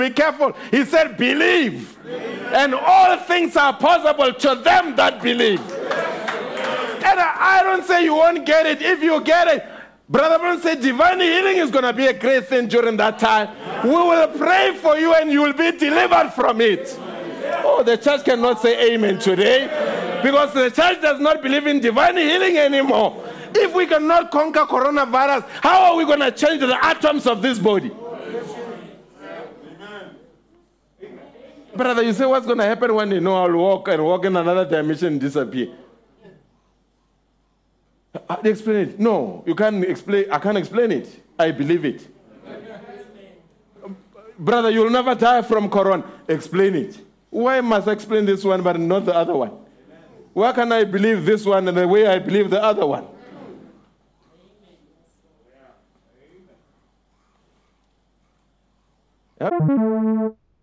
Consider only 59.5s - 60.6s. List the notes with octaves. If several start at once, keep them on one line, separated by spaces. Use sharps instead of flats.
F4
D#3
C#4
A3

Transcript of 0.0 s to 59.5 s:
be careful. He said, believe. And all things are possible to them that believe. And I I don't say you won't get it. If you get it, Brother Brown said divine healing is going to be a great thing during that time. We will pray for you and you will be delivered from it. Oh, the church cannot say amen today because the church does not believe in divine healing anymore. If we cannot conquer coronavirus, how are we going to change the atoms of this body? Brother, you say what's going to happen when you know I'll walk and walk in another dimension and disappear? Do explain it? No, you can't explain. I can't explain it. I believe it. Brother, you'll never die from corona. Explain it. Why must I explain this one but not the other one? Why can I believe this one and the way I believe the other one? How